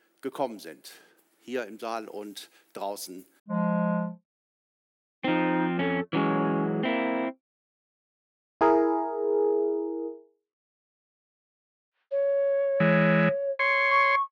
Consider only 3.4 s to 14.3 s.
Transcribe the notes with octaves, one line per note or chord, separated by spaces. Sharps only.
F3 G#3
F3 C4 D#4
F2 C#4 A4
E3 F#3 G#3 C#4
A#3 C4 E4
E4 G#4 A#4
C#5
E3 G#3
C#5 C6
C#6